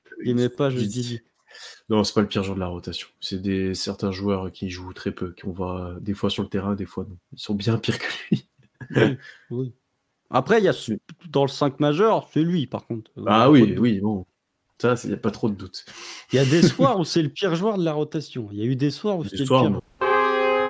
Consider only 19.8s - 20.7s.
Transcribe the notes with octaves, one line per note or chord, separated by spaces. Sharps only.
C4 G4 G#4 C5